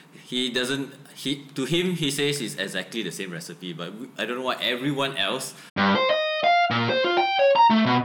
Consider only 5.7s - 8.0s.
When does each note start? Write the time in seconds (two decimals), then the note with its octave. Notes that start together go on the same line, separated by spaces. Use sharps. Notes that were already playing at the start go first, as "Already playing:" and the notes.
5.77 G2
5.95 C5
6.10 D#5
6.44 F5
6.71 A#2
6.90 C5
7.04 F4
7.17 G5
7.39 C#5
7.56 A#5
7.70 A3
7.86 B2